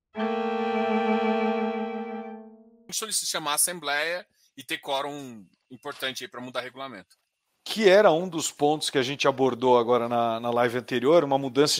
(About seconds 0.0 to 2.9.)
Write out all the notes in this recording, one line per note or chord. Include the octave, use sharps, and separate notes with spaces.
A3 A#3 E5 G5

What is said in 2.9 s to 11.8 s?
que solicitar, chamar a Assembleia e ter quórum importante aí para mudar regulamento. Que era um dos pontos que a gente abordou agora na, na live anterior, uma mudança